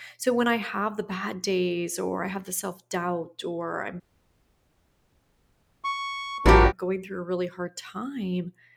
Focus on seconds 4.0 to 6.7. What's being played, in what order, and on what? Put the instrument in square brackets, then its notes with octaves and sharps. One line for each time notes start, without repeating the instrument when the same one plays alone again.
[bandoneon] C#6
[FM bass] A1 [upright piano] G2 F3 G3 [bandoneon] D4 A#4 [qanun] F#4 G4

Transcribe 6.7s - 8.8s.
going through a really hard time,